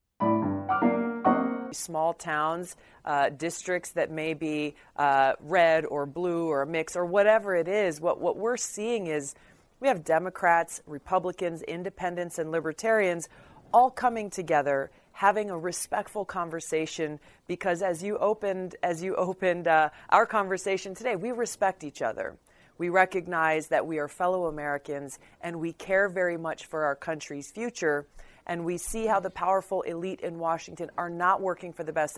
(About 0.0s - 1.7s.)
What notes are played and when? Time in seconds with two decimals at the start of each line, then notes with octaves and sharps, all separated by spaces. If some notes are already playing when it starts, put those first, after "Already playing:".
0.20 A2 D5 B5
0.42 G2
0.69 F#5 D6 F6
0.82 A#3 D5 F5
1.24 A#3 C4 D#5 F#5 C#6